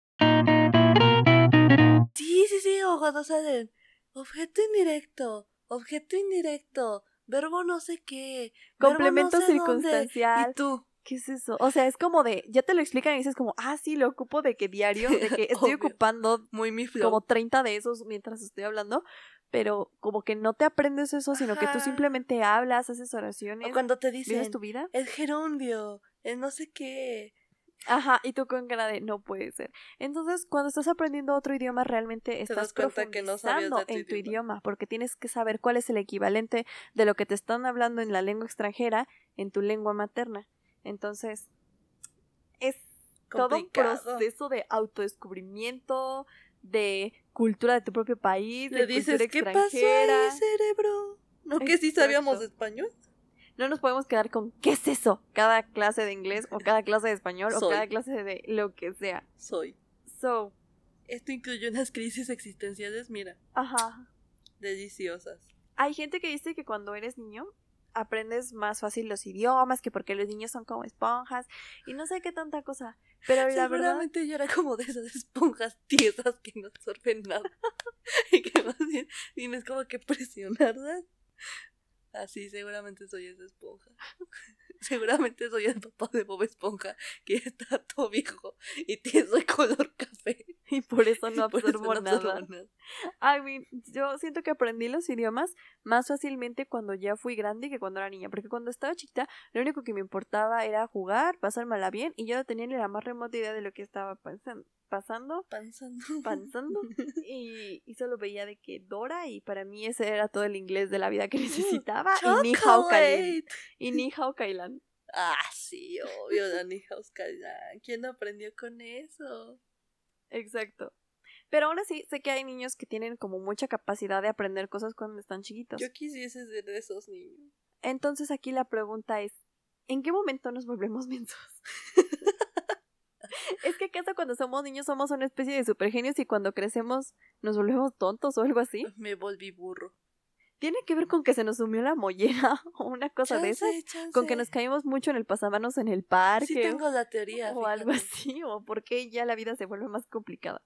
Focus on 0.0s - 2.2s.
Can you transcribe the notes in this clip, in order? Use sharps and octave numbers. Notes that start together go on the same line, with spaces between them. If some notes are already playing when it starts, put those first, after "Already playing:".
A#2 D#4
A#2 D#4
A#2 E4
G#4
B2 A#4
B2 E4
B2 D#4
C#4
A#2 D#4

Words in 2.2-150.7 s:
Sí, sí, sí, o cuando salen Objeto indirecto, objeto indirecto, verbo no sé qué, complemento circunstancial. ¿Y tú? ¿Qué es eso? O sea, es como de, ya te lo explican y dices como, ah, sí, lo ocupo de que diario, de que estoy ocupando muy mi como 30 de esos mientras estoy hablando, pero como que no te aprendes eso, sino que tú simplemente hablas, haces oraciones. O cuando te dicen, tu vida? el gerundio, el no sé qué, Ajá, y tú con cara de no puede ser. Entonces, cuando estás aprendiendo otro idioma, realmente estás profundizando en tu idioma. porque tienes que saber cuál es el equivalente de lo que te están hablando en la lengua extranjera en tu lengua materna. Entonces, es todo un proceso de autodescubrimiento, de cultura de tu propio país, Le de dices, cultura extranjera. ¿qué pasó cerebro? ¿No que sí sabíamos español? No nos podemos quedar con ¿qué es eso? Cada clase de inglés o cada clase de español o cada clase de lo que sea. Soy. So. Esto incluye unas crisis existenciales, mira. Ajá. Deliciosas. Hay gente que dice que cuando eres niño aprendes más fácil los idiomas, que porque los niños son como esponjas y no sé qué tanta cosa. Pero la verdad. yo era como de esas esponjas tiesas que no absorben nada. y que más bien tienes como que presionarlas Así, seguramente soy esa esponja. seguramente soy el papá de Bob Esponja, que está todo viejo y tiene color café. Y por eso no absorbo nada. I mean, yo siento que aprendí los idiomas más fácilmente cuando ya fui grande que cuando era niña. Porque cuando estaba chiquita, lo único que me importaba era jugar, pasármela bien, y yo no tenía ni la más remota idea de lo que estaba pensando pasando, pensando, pensando y, y, solo veía de que Dora y para mí ese era todo el inglés de la vida que necesitaba y ni Hao y ni Hao Kailan. Ah, sí, obvio, Ni Hao Kailan. ¿Quién aprendió con eso? Exacto. Pero aún así, sé que hay niños que tienen como mucha capacidad de aprender cosas cuando están chiquitos. Yo quisiese ser de esos niños. Entonces aquí la pregunta es, ¿en qué momento nos volvemos mensos? es que acaso cuando somos niños somos una especie de supergenios y cuando crecemos nos volvemos tontos o algo así. Me volví burro. ¿Tiene que ver con que se nos sumió la mollera o una cosa de esas? Con que nos caímos mucho en el pasamanos en el parque. Sí tengo la teoría. O algo así, o porque ya la vida se vuelve más complicada.